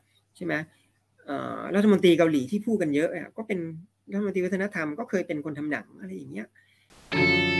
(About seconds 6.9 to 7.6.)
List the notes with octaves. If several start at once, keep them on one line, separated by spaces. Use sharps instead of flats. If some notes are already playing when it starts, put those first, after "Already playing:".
F#2 D3 F3 A4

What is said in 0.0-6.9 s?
ใช่ไหมรัฐมนตรีเกาหลีที่พูดกันเยอะอะก็เป็นรัฐมนตรีวัฒนธรรมก็เคยเป็นคนทำหนังอะไรอย่างเงี้ย